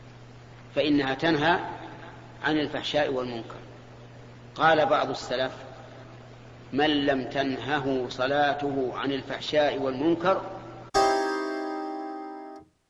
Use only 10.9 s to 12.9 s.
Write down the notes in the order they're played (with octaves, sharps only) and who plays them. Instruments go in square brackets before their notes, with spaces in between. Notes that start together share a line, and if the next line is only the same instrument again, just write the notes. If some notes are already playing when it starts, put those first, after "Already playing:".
[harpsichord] C4 D#4 E4 G4 C5 C#5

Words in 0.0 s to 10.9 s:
فإنها تنهى عن الفحشاء والمنكر. قال بعض السلف من لم تنهه صلاته عن الفحشاء والمنكر